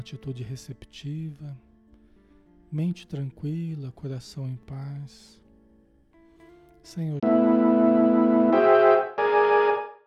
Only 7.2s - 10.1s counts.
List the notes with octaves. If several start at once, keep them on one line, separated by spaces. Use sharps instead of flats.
A3 B3 E4
F#4 G#4 C5 E5 G5
G#4 A#4 D5 G#5